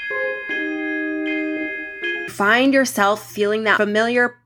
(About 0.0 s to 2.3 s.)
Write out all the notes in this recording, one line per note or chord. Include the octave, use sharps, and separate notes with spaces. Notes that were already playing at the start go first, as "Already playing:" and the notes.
Already playing: G#6 C7 D#7 G7
G#4 C5
D#4 G4 G#6 C7 D#7 G7
G#6 C7 D#7 G7
F4 G#4 G#6 C7 D#7 G7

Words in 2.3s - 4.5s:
find yourself feeling that familiar